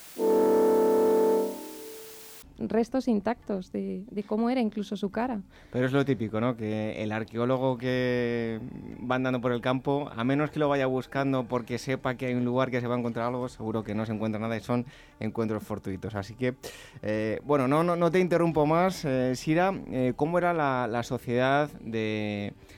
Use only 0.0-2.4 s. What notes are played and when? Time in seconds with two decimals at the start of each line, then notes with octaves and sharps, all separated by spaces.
0.19 G3 B3 C#4 D#4 F4 A4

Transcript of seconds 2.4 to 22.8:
restos intactos de, cómo era incluso su cara. Pero es lo típico, ¿no? Que el arqueólogo que va andando por el campo, a menos que lo vaya buscando porque sepa que hay un lugar que se va a encontrar algo, seguro que no se encuentra nada y son encuentros fortuitos. Así que, eh, bueno, no, no, no, te interrumpo más, eh, Sira. ¿Cómo era la sociedad de